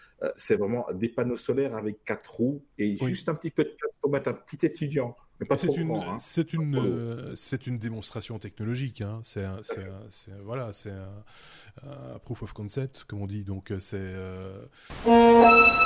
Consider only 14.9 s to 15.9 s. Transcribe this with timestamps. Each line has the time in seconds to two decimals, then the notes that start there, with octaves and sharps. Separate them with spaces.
15.07 A#3
15.45 E6